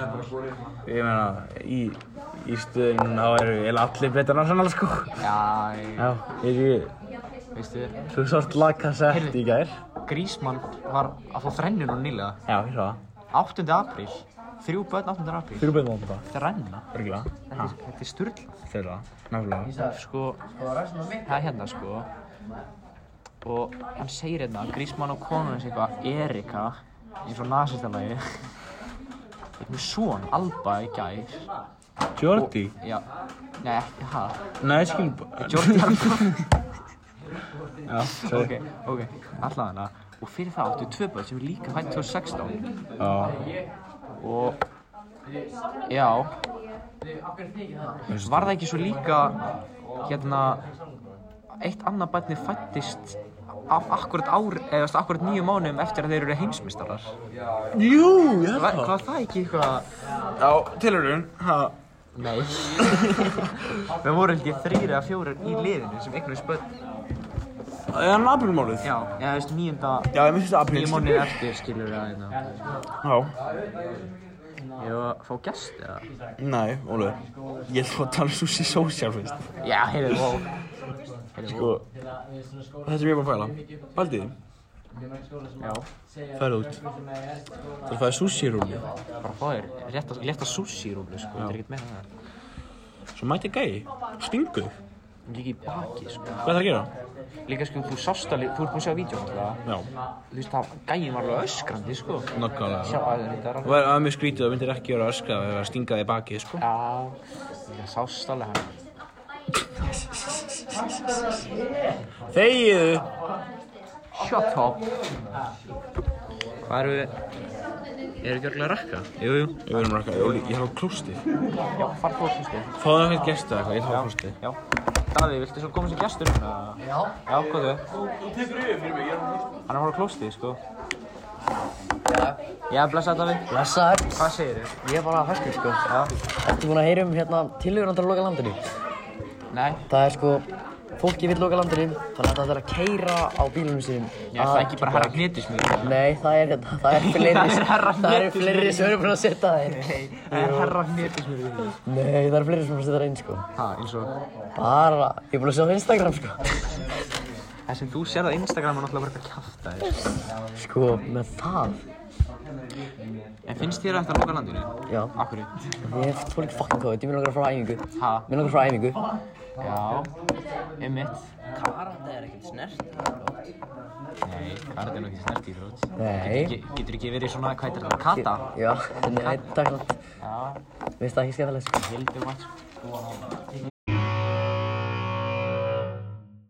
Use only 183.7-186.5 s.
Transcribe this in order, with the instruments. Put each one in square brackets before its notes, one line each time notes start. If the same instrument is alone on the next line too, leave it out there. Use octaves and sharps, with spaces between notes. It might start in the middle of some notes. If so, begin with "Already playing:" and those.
[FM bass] G#2 [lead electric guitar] B2 F#3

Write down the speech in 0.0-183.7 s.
Arsenal. Ég meina, í, í stöðun þá eru allir betur en Arsenal, sko. Veistu, þú sást lagkassett í gær. Grísmann var að fá þrennu nú nýlega. Já, ég sá það. 8. apríl. Þrjú börn 8. apríl. Fyrir betur móta. Þrenna. Örgulega. Þetta er- þetta er sturl. Þeirra, nefnilega. Sko, það er hérna, sko. Og hann segir hérna, Grísmann og konun hans eitthvað, Erika, eins og nazistalagi. Með son, Alba í gær. Jordi? Já, nei, ekki það. Nei, skil. Jordi. Já, ok, ok, allavega hana. Og fyrir það áttu tvö börn sem er líka fætt 2016. Já. Og, já, var það ekki svo líka, hérna, eitt annað barni fættist af akkurat ár, eða akkurat nýju mánuðum eftir að þeir eru heimsmeistarar. Jú, ég Var, var það ekki eitthvað? Já, tilhörun. Ha. Nei. Við vorum held ég þrýri eða fjórir í liðinu sem eignast börn. Það er aprilmálið. Já, eða veist, nýjunda, Já, ég myndi þetta apríl. nýju mánuði eftir skilur við að hérna. Já. Ég var að fá gest eða? Nei, Ólur. Ég ætla að tala um sushi social fyrst. Já, heyrðu, wow. Sko, þetta er ég bara að pæla. Baldið, Já, færðu út. Það fæði sushi rúli. bara fá þér rétt að létta sushi rúlu, sko, þetta er ekkert meira það. Svo mæti gæi. Stingu. Líka í baki, sko. Hvað er það að gera? Líka, sko, þú sást alveg, þú ert búin að sjá það. Já, Þú veist, það, gæin var alveg öskrandi, sko. Sjá nokkulega. að Það var að mér skrítið, það myndir ekki vera að öskra eða að stinga þig í bakið, sko. Já, líka sást alveg hann. Þegiðu! Shut up. Hvað eru við? Eru ekki örgulega að rakka? Jú, jú. Ég verðum að rakka. Ég ég har á klústið. Já, far þú á klústið. Fáðu það eitthvað gesta eitthvað, ég þarf á klústið. Já. Daði, viltu svo koma sem gestur? Já. Já, hvað þau? Þú tekur yfir fyrir mig, ég er á klústið. Hann er að fara á klústið, sko. Já, blessa Daði. Blessaður, Hvað segir þau? ég er bara ferskur sko. Já. Ertu búinn að heyra um hérna tilhörandar að loka landinu? Nei. Það er sko, fólki vill loka landinu, þannig að það er að keira á bílunum sínum. Já, það er ekki bara herra hnetismið. Nei, það er hérna, það er fleiri, Það er eru fleiri sem eru búin að setja það. Nei, það er herra því. Nei, það eru fleiri sem eru búin að setja það inn sko. Ha, eins og Bara, ég er búin að sjá það á Instagram sko. það sem þú sér á Instagram er náttúrulega bara eitthvað kjafta þér. Sko, með það, En finnst þér að þetta loka landinu? já, Akkur? ég tvo líka fucking kóð, ég vil langar að fara á æfingu. Ha? Mér langar að fara á æfingu. Já, einmitt. Karate er ekkert snert. Nei, hvað er ekki snert í þrótt? Nei. Getur ekki verið svona, hvað heitir þetta, kata? Já, nei, takk langt. Já, finnst það ekki skemmtilegt sko. hildur maður. Hún